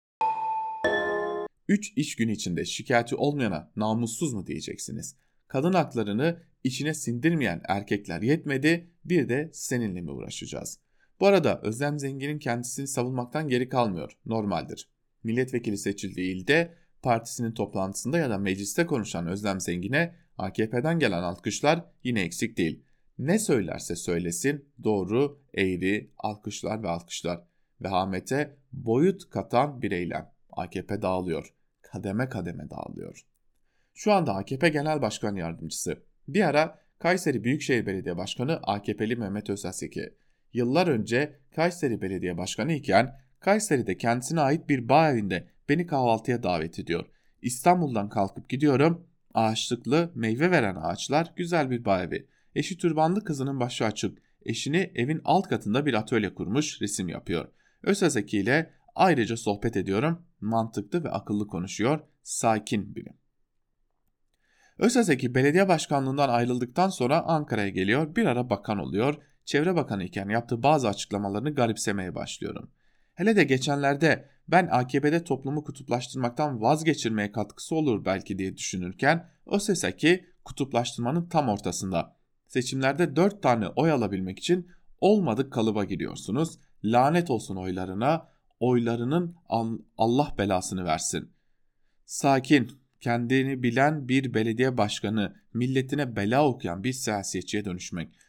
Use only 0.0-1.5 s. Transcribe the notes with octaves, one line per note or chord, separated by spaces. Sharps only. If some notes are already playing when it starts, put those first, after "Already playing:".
A5
F4 G#4 D#5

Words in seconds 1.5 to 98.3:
3 iş günü içinde şikayeti olmayana namussuz mu diyeceksiniz? Kadın haklarını içine sindirmeyen erkekler yetmedi bir de seninle mi uğraşacağız? Bu arada Özlem Zengin'in kendisini savunmaktan geri kalmıyor. Normaldir. Milletvekili seçildiği ilde partisinin toplantısında ya da mecliste konuşan Özlem Zengin'e AKP'den gelen alkışlar yine eksik değil. Ne söylerse söylesin doğru, eğri, alkışlar ve alkışlar. Vehamete boyut katan bir eylem. AKP dağılıyor. Kademe kademe dağılıyor. Şu anda AKP Genel Başkan Yardımcısı. Bir ara Kayseri Büyükşehir Belediye Başkanı AKP'li Mehmet Özaseki. Yıllar önce Kayseri Belediye Başkanı iken Kayseri'de kendisine ait bir bağ evinde beni kahvaltıya davet ediyor. İstanbul'dan kalkıp gidiyorum. Ağaçlıklı, meyve veren ağaçlar, güzel bir bağ evi. Eşi türbanlı kızının başı açık. Eşini evin alt katında bir atölye kurmuş, resim yapıyor. Özazeki ile ayrıca sohbet ediyorum. Mantıklı ve akıllı konuşuyor. Sakin biri. Özazeki belediye başkanlığından ayrıldıktan sonra Ankara'ya geliyor. Bir ara bakan oluyor. Çevre bakanı iken yaptığı bazı açıklamalarını garipsemeye başlıyorum. Hele de geçenlerde ben AKP'de toplumu kutuplaştırmaktan vazgeçirmeye katkısı olur belki diye düşünürken Özazeki kutuplaştırmanın tam ortasında. Seçimlerde 4 tane oy alabilmek için olmadık kalıba giriyorsunuz. Lanet olsun oylarına, oylarının Allah belasını versin. Sakin, kendini bilen bir belediye başkanı, milletine bela okuyan bir siyasetçiye dönüşmek.